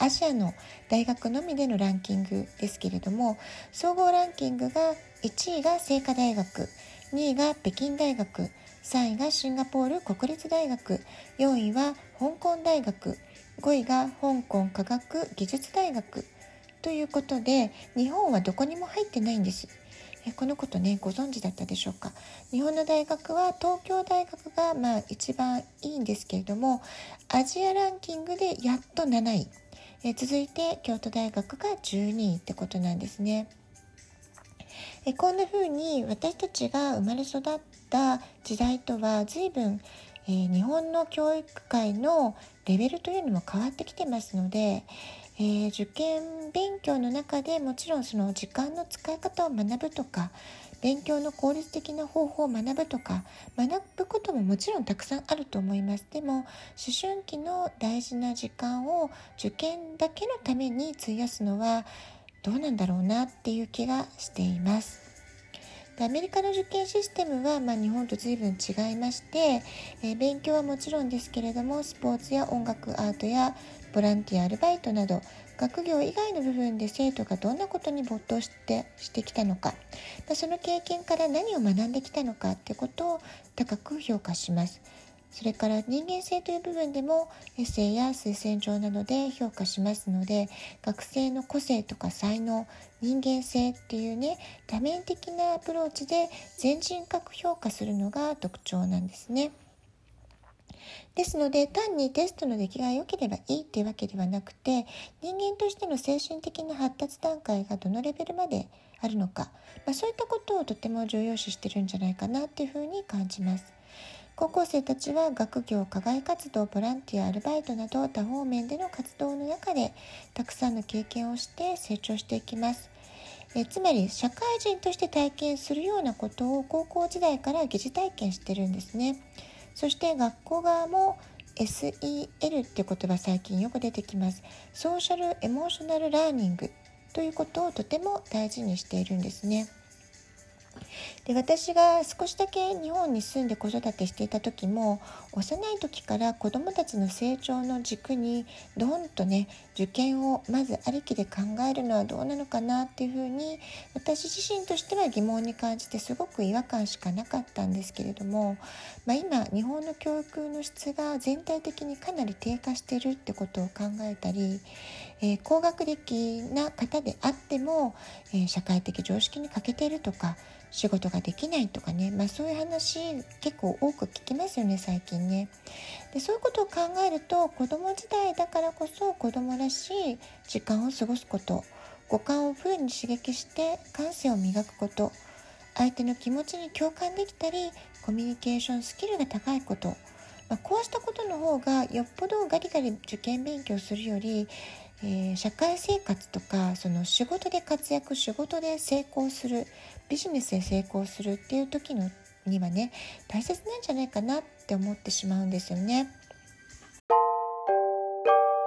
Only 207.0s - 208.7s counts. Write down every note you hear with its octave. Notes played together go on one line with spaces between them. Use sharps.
A#4 F5 A5 C6
G4 D5 G5
A#4 D5 G5 D6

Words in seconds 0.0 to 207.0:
アジアの大学のみでのランキングですけれども 総合ランキングが1位が清華大学 2位が北京大学 3位がシンガポール国立大学 4位は香港大学 5位が香港科学技術大学 ということで日本はどこにも入ってないんです。えこのことねご存知だったでしょうか？日本の大学は東京大学がまあ一番いいんですけれども アジアランキングでやっと7位 え続いて京都大学が12位ってことなんですね。えこんな風に私たちが生まれ育った時代とは随分、え、日本の教育界のレベルというのも変わってきてますので、えー、受験勉強の中でもちろんその時間の使い方を学ぶとか勉強の効率的な方法を学ぶとか学ぶことももちろんたくさんあると思います。でも思春期の大事な時間を受験だけのために費やすのはどうなんだろうなっていう気がしています。でアメリカの受験システムは、まあ、日本と随分違いまして、えー、勉強はもちろんですけれどもスポーツや音楽アートやボランティアアルバイトなど学業以外の部分で生徒がどんなことに没頭してしてきたのか、まあ、その経験から何を学んできたのかってことを高く評価します。それから人間性という部分でもエッセイや推薦状などで評価しますので学生の個性とか才能人間性っていうね多面的なアプローチで全人格評価するのが特徴なんですね。ですので単にテストの出来が良ければいいっていうわけではなくて人間としての精神的な発達段階がどのレベルまであるのか、まあ、そういったことをとても重要視してるんじゃないかなっていうふうに感じます。高校生たちは学業、課外活動、ボランティア、アルバイトなど多方面での活動の中でたくさんの経験をして成長していきます。えつまり社会人として体験するようなことを高校時代から疑似体験してるんですね。そして学校側も SEL って言葉最近よく出てきます。ソーシャル・エモーショナル・ラーニングということをとても大事にしているんですね。で私が少しだけ日本に住んで子育てしていた時も幼い時から子どもたちの成長の軸にドンとね受験をまずありきで考えるのはどうなのかなっていうふうに私自身としては疑問に感じてすごく違和感しかなかったんですけれども、まあ、今日本の教育の質が全体的にかなり低下してるってことを考えたり、えー、高学歴な方であっても、えー、社会的常識に欠けているとか仕事ができないとかね、まあ、そういう話結構多く聞きますよね最近ね。でそういうことを考えると子供時代だからこそ子供らしい時間を過ごすこと五感をフルに刺激して感性を磨くこと相手の気持ちに共感できたりコミュニケーションスキルが高いこと。まあ、こうしたことの方がよっぽどガリガリ受験勉強するよりえー、社会生活とかその仕事で活躍仕事で成功するビジネスで成功するっていう時のにはね大切なんじゃないかなって思ってしまうんですよね。